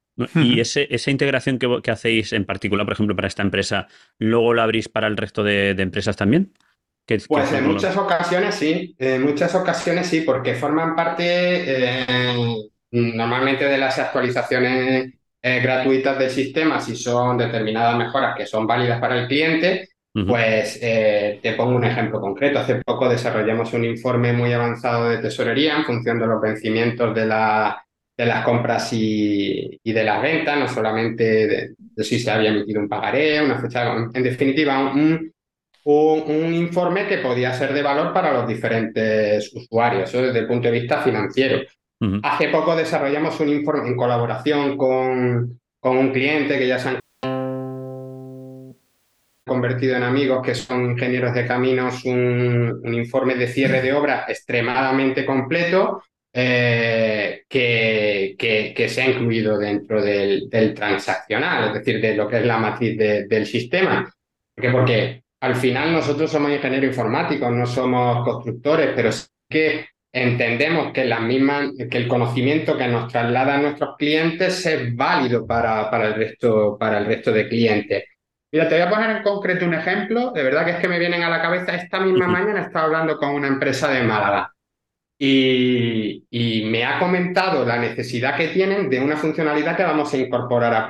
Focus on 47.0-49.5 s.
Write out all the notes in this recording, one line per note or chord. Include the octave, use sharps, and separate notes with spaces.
C3 C4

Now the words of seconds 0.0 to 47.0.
Y ese, esa integración que, hacéis en particular, por ejemplo, para esta empresa, ¿luego la abrís para el resto de, empresas también? pues en muchas ocasiones sí, en muchas ocasiones sí, porque forman parte eh, normalmente de las actualizaciones eh, gratuitas del sistema, si son determinadas mejoras que son válidas para el cliente, Pues eh, te pongo un ejemplo concreto. Hace poco desarrollamos un informe muy avanzado de tesorería en función de los vencimientos de, la, de las compras y, de las ventas, no solamente de, si se había emitido un pagaré, una fecha, en definitiva, un, un, informe que podía ser de valor para los diferentes usuarios, desde el punto de vista financiero. Hace poco desarrollamos un informe en colaboración con, con un cliente que ya se han